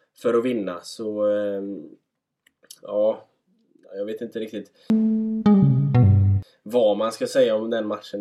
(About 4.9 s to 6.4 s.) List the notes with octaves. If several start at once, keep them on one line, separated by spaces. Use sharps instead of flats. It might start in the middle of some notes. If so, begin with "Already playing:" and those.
Already playing: A3
G#3
G3
C#3
C3
C#3
B2
G2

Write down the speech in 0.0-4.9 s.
för att vinna. Så ehm, ja, jag vet inte riktigt